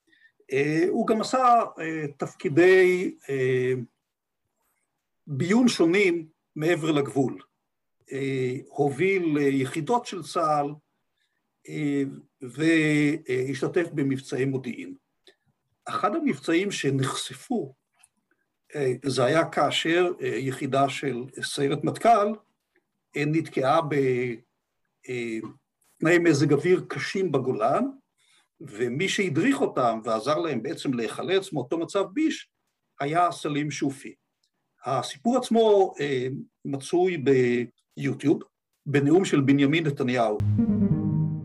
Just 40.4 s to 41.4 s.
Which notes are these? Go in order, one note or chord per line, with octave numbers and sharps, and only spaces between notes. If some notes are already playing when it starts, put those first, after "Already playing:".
Already playing: G#2
A#3
G#3
G3
D#3